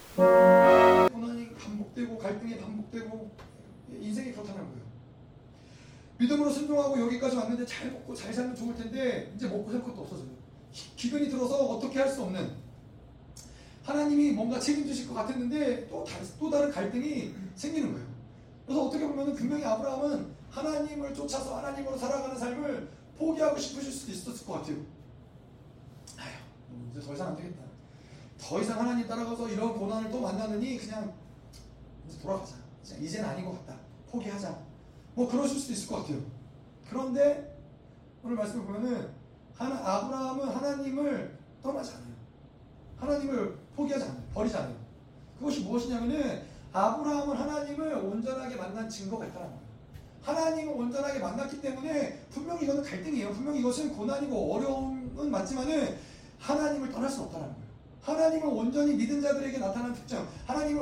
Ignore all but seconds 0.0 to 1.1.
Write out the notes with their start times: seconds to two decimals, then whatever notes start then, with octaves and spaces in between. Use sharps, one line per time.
0.18 F#3 A#3 C#4
0.61 F#2 F#4 D#5 E5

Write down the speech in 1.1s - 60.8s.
고난이 반복되고 갈등이 반복되고 인생이 그렇다는 거예요. 믿음으로 순종하고 여기까지 왔는데 잘 먹고 잘 살면 좋을 텐데 이제 먹고 살 것도 없어져요. 기근이 들어서 어떻게 할수 없는 하나님이 뭔가 책임지실 것 같았는데 또, 다, 또 다른 갈등이 생기는 거예요. 그래서 어떻게 보면 분명히 아브라함은 하나님을 쫓아서 하나님으로 살아가는 삶을 포기하고 싶으실 수도 있었을 것 같아요. 아휴, 이제 더 이상 안 되겠다. 더 이상 하나님 따라가서 이런 고난을 또 만나느니 그냥 돌아가자. 이제는 아닌 것 같다. 포기하자. 뭐 그러실 수도 있을 것 같아요. 그런데 오늘 말씀을 보면은 하나, 아브라함은 하나님을 떠나지 않아요. 하나님을 포기하지 않아요. 버리지 않아요. 그것이 무엇이냐면은 아브라함은 하나님을 온전하게 만난 증거가 있다는 거예요. 하나님을 온전하게 만났기 때문에 분명히 이거는 갈등이에요. 분명히 이것은 고난이고 어려움은 맞지만은 하나님을 떠날 수 없다는 거예요. 하나님을 온전히 믿은 자들에게 나타난 특징, 하나님을